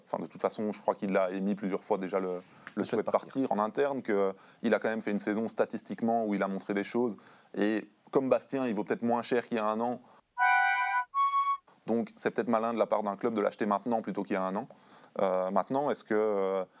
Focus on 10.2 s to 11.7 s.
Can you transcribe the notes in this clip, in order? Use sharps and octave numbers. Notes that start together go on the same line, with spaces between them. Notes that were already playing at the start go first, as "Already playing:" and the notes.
F#5 G5 B5 F#6
C#6